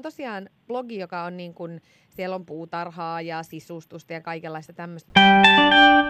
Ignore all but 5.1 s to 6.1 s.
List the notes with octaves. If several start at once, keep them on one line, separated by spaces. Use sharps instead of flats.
G3 G5
A5
D4
G5